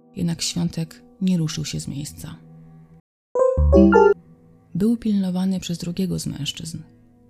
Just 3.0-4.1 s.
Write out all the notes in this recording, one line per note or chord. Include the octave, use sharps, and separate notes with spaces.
B4 C5
D2
G3 E4 G4 C#5
G4 G#4 A#4 A5 F6